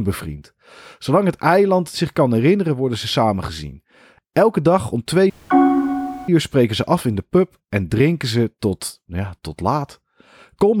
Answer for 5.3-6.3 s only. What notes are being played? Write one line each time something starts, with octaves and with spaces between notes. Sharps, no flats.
C4 C#4 F4 F#5 C#6 F#6